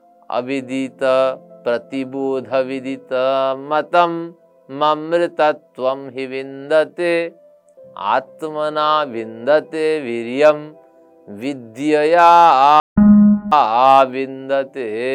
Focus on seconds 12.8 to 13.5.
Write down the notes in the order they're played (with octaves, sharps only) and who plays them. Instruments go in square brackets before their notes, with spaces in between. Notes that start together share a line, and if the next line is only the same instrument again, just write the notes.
[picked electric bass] G#3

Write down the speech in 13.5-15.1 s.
विंदते